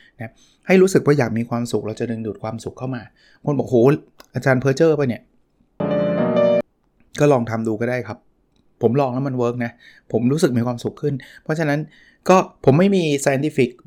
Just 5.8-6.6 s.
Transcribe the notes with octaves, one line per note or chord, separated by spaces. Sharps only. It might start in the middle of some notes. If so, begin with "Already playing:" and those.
Already playing: F#2 D3 F3 G#3 D5
D5
B2 F#3 A#3 D#5
D5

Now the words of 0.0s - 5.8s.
นะให้รู้สึกว่าอยากมีความสุขเราจะดึงดูดความสุขเข้ามาคนบอกโหอาจารย์เพอร์เจอร์ไปเนี่ย